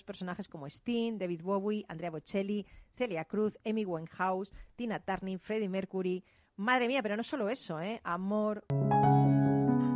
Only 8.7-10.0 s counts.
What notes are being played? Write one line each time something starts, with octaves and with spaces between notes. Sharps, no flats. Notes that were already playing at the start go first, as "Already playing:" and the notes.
Already playing: C#3 C#4 E5
G#3
G#5
C#3 F#5
C#4
C#3
B3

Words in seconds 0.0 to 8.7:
personajes como Sting, David Bowie, Andrea Bocelli, Celia Cruz, Amy Winehouse, Tina Turner, Freddie Mercury. Madre mía, pero no solo eso, ¿eh? Amor,